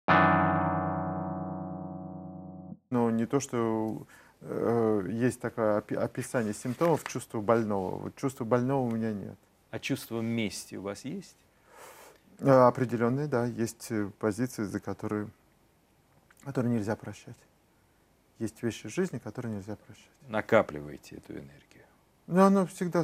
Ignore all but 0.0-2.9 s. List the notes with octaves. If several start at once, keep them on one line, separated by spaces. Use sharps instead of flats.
F#2 D#3 E3 D4